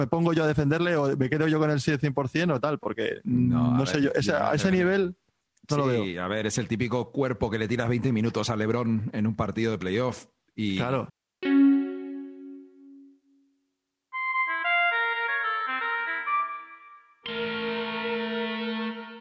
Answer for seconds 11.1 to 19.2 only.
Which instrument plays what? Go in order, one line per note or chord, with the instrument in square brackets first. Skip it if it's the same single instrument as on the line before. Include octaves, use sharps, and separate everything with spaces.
[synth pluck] C#4 F#4
[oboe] C6
C6
E4
F5
A#4
A#4
C#5
A4
C4
A#4
E4
D6
[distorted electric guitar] A3 C6 [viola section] A#4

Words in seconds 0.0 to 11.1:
me pongo yo a defenderle o me quedo yo con el 100% o tal, porque no, sé yo, a ese nivel no lo veo. a ver, es el típico cuerpo que le tiras 20 minutos a LeBron en un partido de playoff y,